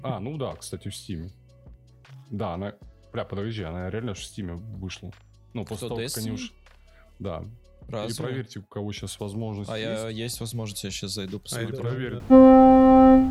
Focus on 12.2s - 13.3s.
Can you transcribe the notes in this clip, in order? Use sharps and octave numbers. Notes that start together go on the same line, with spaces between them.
C4